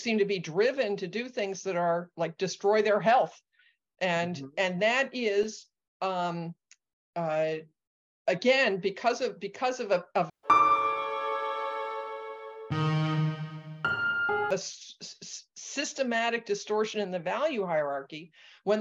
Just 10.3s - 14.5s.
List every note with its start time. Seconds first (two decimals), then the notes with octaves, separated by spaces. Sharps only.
10.50 A4 C#5 D6
12.71 D#3
13.85 F6
14.29 G#4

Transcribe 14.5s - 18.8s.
a s- systematic distortion in the value hierarchy when